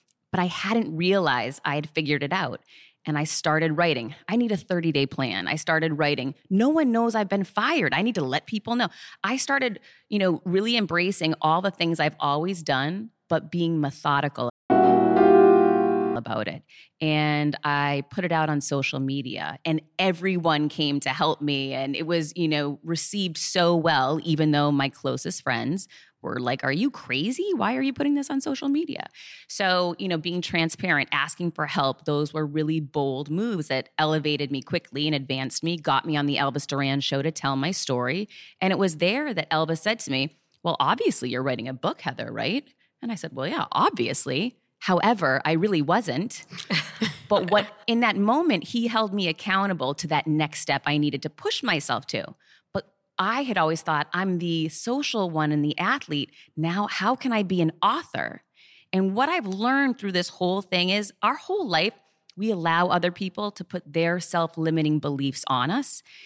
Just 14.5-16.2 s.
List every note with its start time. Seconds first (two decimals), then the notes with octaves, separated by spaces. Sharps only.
14.70 A#2 G3 E4 F#4
15.16 F4 G4